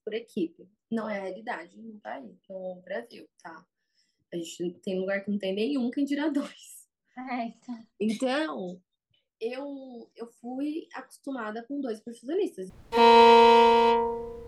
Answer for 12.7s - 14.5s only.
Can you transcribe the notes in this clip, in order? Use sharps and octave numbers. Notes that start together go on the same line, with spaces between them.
A#3 B4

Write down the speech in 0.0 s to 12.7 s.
por equipe. Não é a realidade no país, no Brasil, tá? A gente tem lugar que não tem nenhum, quem dirá dois. É, então. Então, eu, eu fui acostumada com dois perfusionistas.